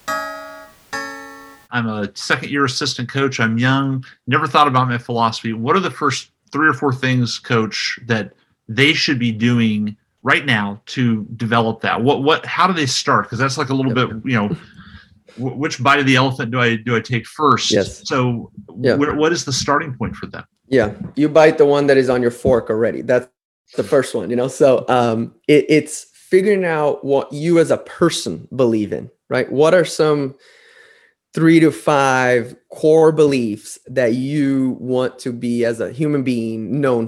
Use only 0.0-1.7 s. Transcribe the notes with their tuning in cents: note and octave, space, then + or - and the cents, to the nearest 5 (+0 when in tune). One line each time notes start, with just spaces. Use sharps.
C#4 +45 D#5 +40 G#5 -10
C#4 +0 A4 +30 G#5 +0